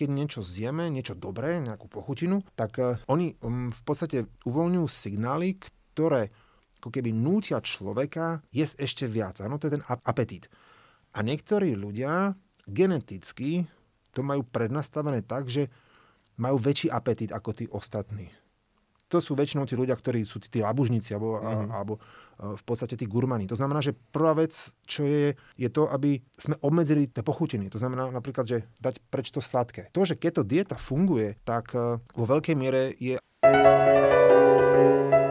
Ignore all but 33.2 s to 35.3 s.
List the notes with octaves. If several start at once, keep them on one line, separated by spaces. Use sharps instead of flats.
C#3 E5
F#5
C#5 E5
C#3 E5
D5
C#5
B4 D5
C#3 G4 B4
G4 B4
C#3
E5